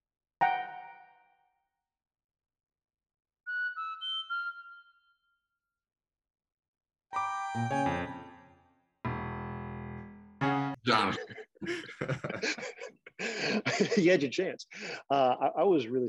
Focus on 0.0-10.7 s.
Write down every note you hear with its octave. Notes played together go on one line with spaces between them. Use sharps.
F#5 G5 A#5
F#6
E6
G7
F6
G5 A#5 B5 D6
A#2
C#3 C#5 G#5
F2
E1
C#3 C#4 G#4 F#5